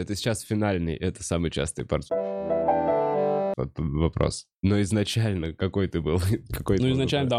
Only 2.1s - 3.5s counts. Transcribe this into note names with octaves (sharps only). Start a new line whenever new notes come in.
G3 B4 E5
E2
B4 E5
D4
D5 G5
D3 B4 E5
G3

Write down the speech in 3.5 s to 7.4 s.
вопрос. Но изначально какой ты был? Какой Ну, был изначально, такой?